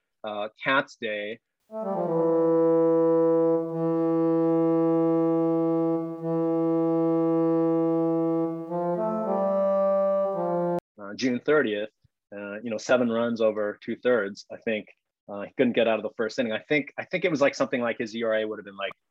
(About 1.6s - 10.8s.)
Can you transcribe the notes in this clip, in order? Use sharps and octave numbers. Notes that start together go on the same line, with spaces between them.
A3
G3
F3
E3
E3
E3
F3
A3
G3
F3